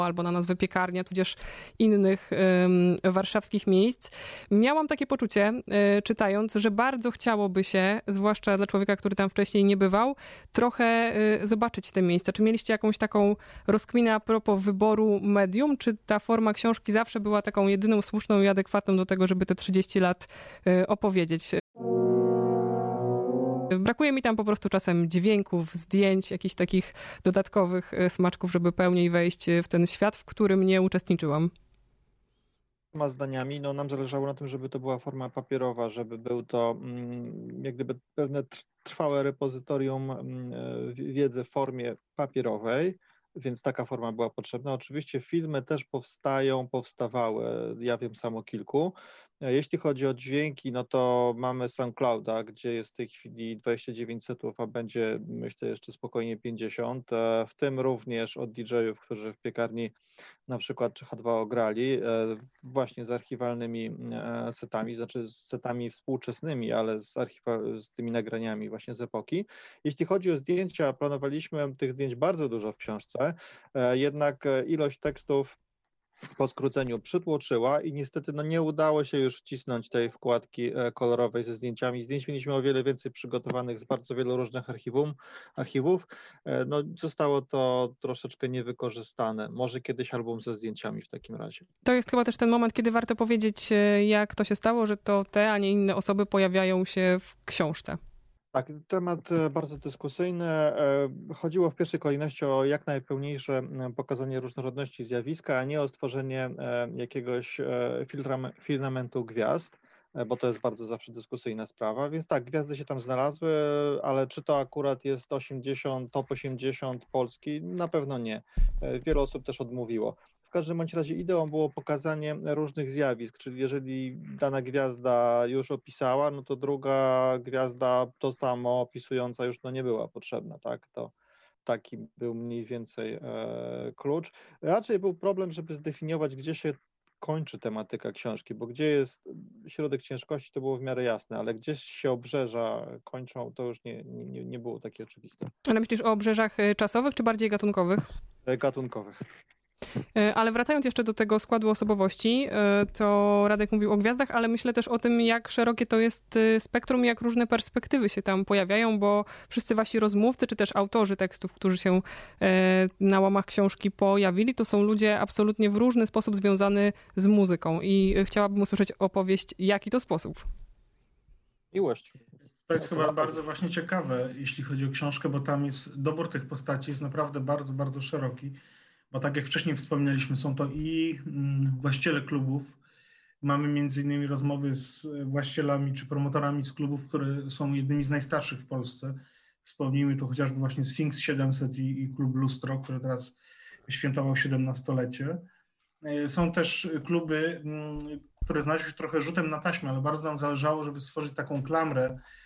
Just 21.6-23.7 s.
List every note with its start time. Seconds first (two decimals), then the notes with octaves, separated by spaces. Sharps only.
21.77 B2 F#3 A#3
22.65 A#3
22.95 B2 B3
23.24 C3 C4